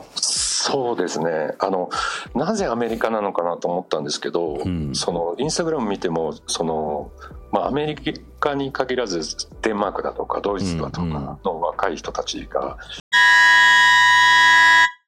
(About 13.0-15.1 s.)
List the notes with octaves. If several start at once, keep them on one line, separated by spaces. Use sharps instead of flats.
B5 G#6 A#6